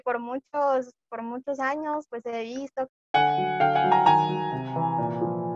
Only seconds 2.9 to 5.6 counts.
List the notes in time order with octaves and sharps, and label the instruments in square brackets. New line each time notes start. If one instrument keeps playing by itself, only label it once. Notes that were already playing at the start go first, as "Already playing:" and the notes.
[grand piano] D3 F#5 G#5
F#3
D3 F5 G5
F#5 G#5
F#3
G#5 A#5
D#3 G#5 A#5
F#3
C3
E3
A#2
F3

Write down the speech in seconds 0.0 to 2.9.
por muchos, por muchos años pues he visto